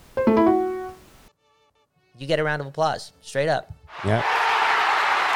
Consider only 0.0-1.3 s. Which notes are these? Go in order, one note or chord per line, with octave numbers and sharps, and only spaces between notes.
C5
A3
E4
F#4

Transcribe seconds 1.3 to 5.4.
You get a round of applause, straight up. yeah.